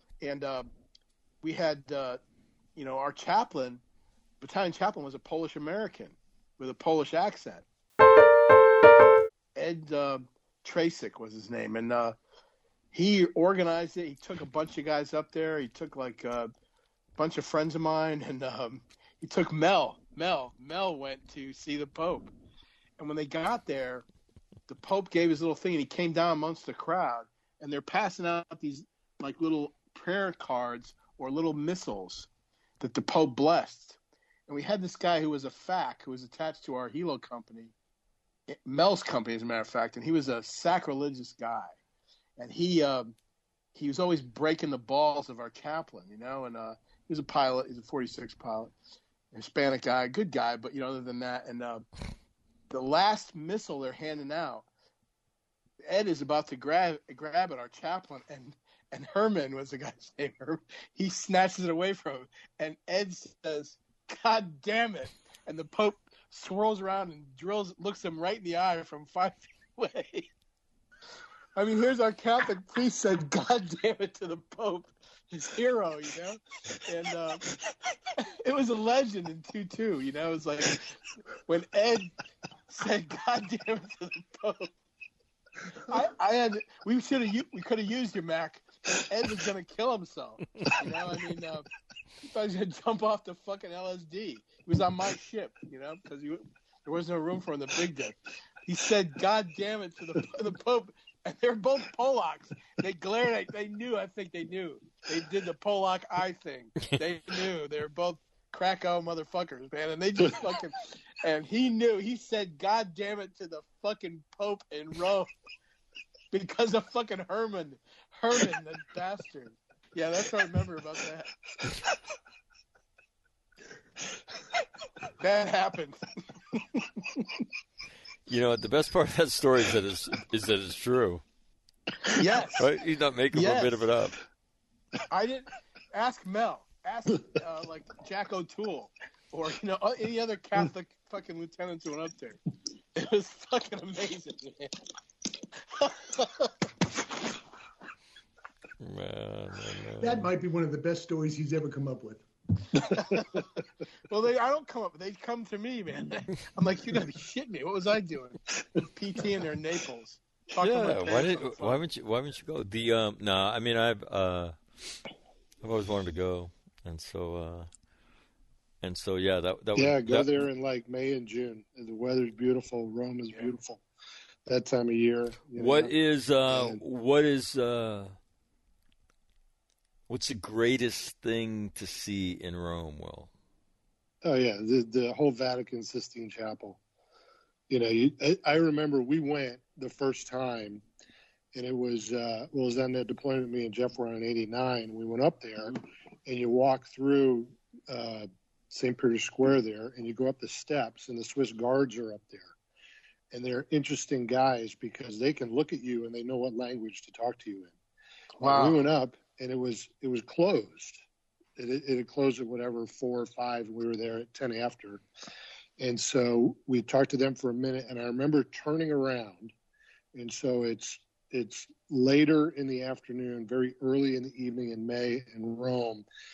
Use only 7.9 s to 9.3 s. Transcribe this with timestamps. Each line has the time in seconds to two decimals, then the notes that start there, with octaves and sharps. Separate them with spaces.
7.99 A4 C5
8.17 A#4 D5
8.49 A4 C5
8.83 A#4 D5
8.99 A4 C5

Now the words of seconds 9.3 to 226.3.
Ed uh, Tracek was his name, and uh, he organized it. He took a bunch of guys up there. He took like bunch of friends of mine, and um, he took Mel. Mel. Mel went to see the Pope, and when they got there, the Pope gave his little thing, and he came down amongst the crowd, and they're passing out these like little prayer cards or little missals that the Pope blessed. And we had this guy who was a FAC who was attached to our Hilo company, Mel's company, as a matter of fact, and he was a sacrilegious guy. And he um, he was always breaking the balls of our chaplain, you know. And uh, he was a pilot. He's a 46 pilot, Hispanic guy, good guy, but you know, other than that, and uh, the last missal they're handing out, Ed is about to grab grab it, our chaplain, and and Herman was the guy's name. He snatches it away from him, and Ed says, "God damn it!" And the Pope swirls around and drills, looks him right in the eye from five feet away. I mean, here's our Catholic priest said, "God damn it" to the Pope, his hero, you know, and uh, it was a legend in two two. You know, it was like when Ed said, "God damn it" to the Pope. I, I had we should have we could have used your Mac. Ed was gonna kill himself. You know, I mean, uh, he thought he was gonna jump off the fucking LSD. He was on my ship, you know, because there was no room for him in the big deck. He said, "God damn it" to the the Pope, and they're both Polacks. They glared at. They knew. I think they knew. They did the Polak eye thing. They knew. They were both Krakow motherfuckers, man, and they just fucking. And he knew. He said, "God damn it" to the fucking Pope in Rome because of fucking Herman, Herman, the bastard. Yeah, that's what I remember about that. that happened. You know, the best part of that story is that it's, is that it's true. Yes. Right? He's not making Yes. a bit of it up. I didn't ask Mel. Ask uh, like Jack O'Toole or you know any other Catholic fucking lieutenant who went up there. It was fucking amazing, man. Man, man, man. That might be one of the best stories he's ever come up with. well, they I don't come up. They come to me, man. I'm like, you gotta be shitting me. What was I doing? PT in their Naples. Talking yeah, why did on the phone. why haven't you why haven't you go? The um no, I mean I've uh I've always wanted to go, and so uh and so yeah that that Yeah, would, go that, there in like May and June. The weather's beautiful. Rome is beautiful that time of year. you What know. is uh And- what is uh what's the greatest thing to see in Rome? Will Oh yeah, the the whole Vatican Sistine Chapel. You know, you, I, I remember we went the first time, and it was uh, well, it was on that deployment me and Jeff were on in '89. We went up there, and you walk through uh, St. Peter's Square there, and you go up the steps, and the Swiss guards are up there, and they're interesting guys because they can look at you and they know what language to talk to you in. Wow. We went up, and it was it was closed it, it had closed at whatever four or five. We were there at ten after, and so we talked to them for a minute. And I remember turning around, and so it's it's later in the afternoon, very early in the evening in May in Rome,